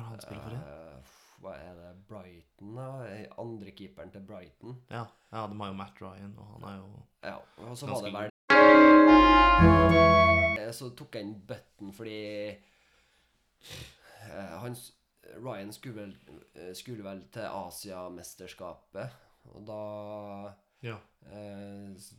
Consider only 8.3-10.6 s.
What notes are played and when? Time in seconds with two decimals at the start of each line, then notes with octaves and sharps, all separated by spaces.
8.50 C#4 D#4 G#4 C5 D5
9.07 G#1 E4 F4 G#5
9.59 F2 E3 G#3 C#5
9.91 E5 C#6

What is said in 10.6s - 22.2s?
det Så tok jeg inn Button fordi uh, han, Ryan skulle vel, eh, skulle vel til Asiamesterskapet, og da Ja. eh,